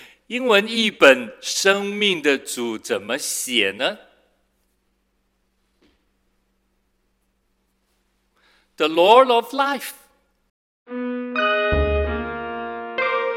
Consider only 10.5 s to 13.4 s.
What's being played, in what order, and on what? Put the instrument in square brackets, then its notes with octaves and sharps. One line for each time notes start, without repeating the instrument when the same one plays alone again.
[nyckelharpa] B3
[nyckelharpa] G#4 D#5 [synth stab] D#6 F#6
[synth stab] D2
[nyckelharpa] A#3 F4
[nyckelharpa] A#4 [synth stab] C5 D6